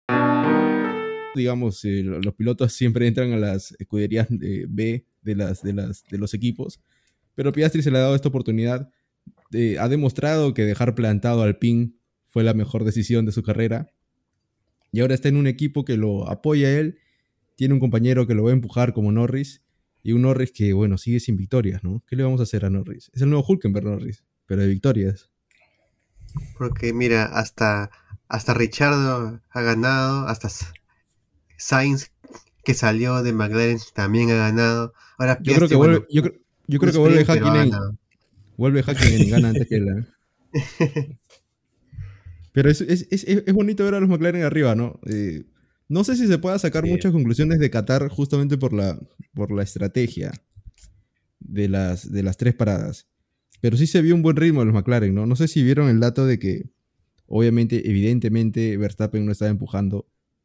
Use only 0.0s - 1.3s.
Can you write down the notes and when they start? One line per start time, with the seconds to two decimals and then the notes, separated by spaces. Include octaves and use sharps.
0.09 B2 D4
0.43 D#3 G3 B3
0.84 A4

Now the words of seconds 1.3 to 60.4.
Digamos, eh, los pilotos siempre entran a las escuderías eh, B de, las, de, las, de los equipos, pero Piastri se le ha dado esta oportunidad. Ha demostrado que dejar plantado al PIN fue la mejor decisión de su carrera. Y ahora está en un equipo que lo apoya a él. Tiene un compañero que lo va a empujar como Norris. Y un Norris que, bueno, sigue sin victorias, ¿no? ¿Qué le vamos a hacer a Norris? Es el nuevo Hulkenberg Norris, pero de victorias. Porque mira, hasta, hasta Richardo ha ganado, hasta Sainz que salió de McLaren también ha ganado. Ahora yo creo que vuelve, yo, creo que vuelve Hakkinen. Vuelve Hakkinen y gana antes que él. ¿eh? Pero es, es, es, es, bonito ver a los McLaren arriba, ¿no? Eh, no sé si se pueda sacar muchas conclusiones de Qatar justamente por la, por la estrategia de las, de las tres paradas. Pero sí se vio un buen ritmo de los McLaren, ¿no? No sé si vieron el dato de que, obviamente, evidentemente, Verstappen no estaba empujando,